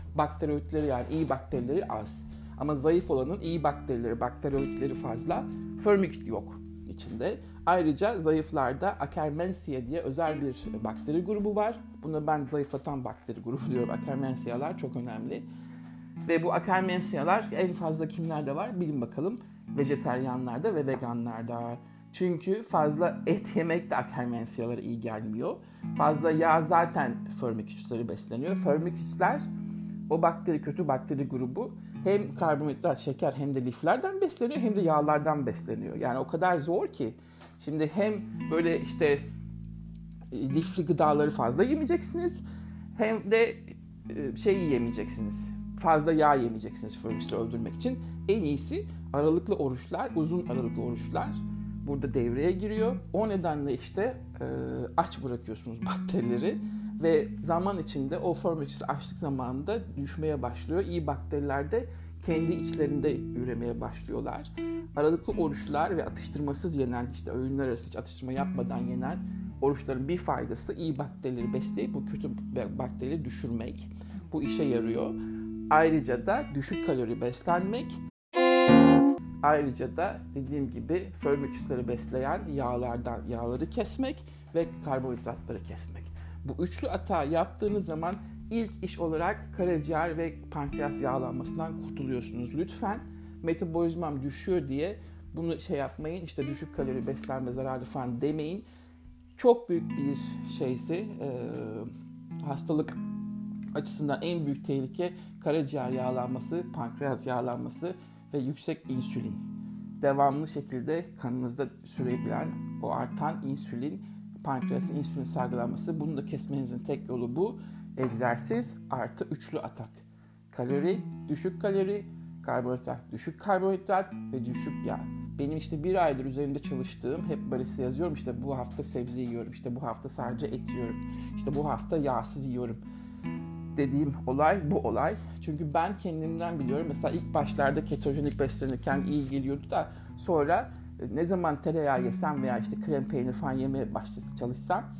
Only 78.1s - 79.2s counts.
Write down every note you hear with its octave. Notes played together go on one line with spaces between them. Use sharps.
C4 F4
D#2 C#4